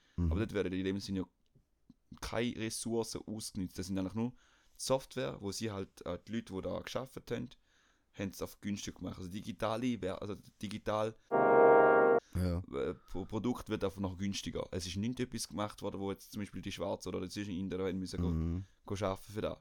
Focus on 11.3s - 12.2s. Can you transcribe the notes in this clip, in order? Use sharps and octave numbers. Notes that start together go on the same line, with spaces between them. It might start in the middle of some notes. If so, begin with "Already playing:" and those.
Already playing: C#2 C3 D#3 A#3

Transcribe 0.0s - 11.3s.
Mhm. Aber dort werden in dem Sinne ja keine Ressourcen ausgenutzt. Das sind eigentlich nur Software, wo sie halt, äh, die Leute, die da geschafft haben, haben es auf günstig gemacht. Also digitale, also digital